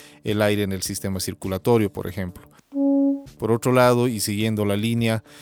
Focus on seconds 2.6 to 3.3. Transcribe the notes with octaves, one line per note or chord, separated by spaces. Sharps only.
C#4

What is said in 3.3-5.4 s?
Por otro lado, y siguiendo la línea